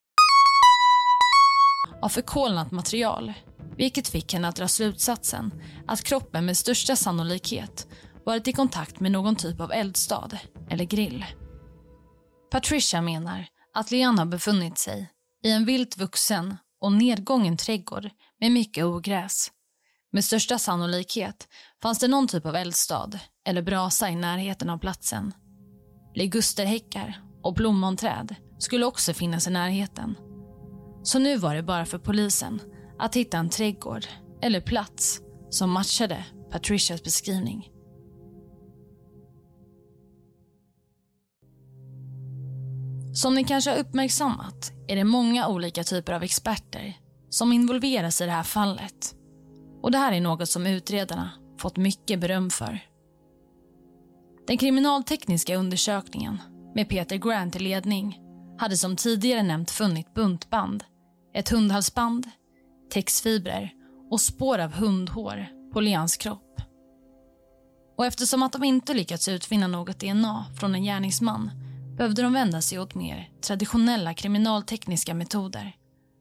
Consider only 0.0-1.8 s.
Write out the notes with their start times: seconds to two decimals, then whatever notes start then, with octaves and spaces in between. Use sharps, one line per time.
0.18 D#6
0.29 C#6
0.46 C#6
0.63 B5
1.21 B5
1.33 C#6